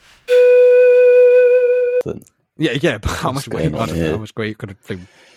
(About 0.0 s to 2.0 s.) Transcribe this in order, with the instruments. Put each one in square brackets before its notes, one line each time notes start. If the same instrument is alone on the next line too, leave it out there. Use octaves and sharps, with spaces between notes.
[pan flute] B4